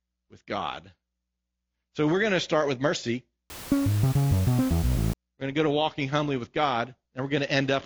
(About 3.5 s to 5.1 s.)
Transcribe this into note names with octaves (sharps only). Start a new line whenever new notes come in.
C#4
G#2
C3
C#3
F#2
B2
C4
E2
B1
A1